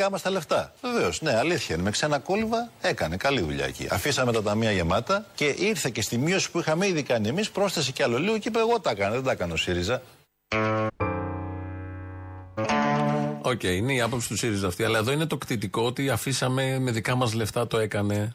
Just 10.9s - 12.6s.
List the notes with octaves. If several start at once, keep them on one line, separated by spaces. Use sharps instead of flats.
F#2 D#3 A4 C5 D6 D7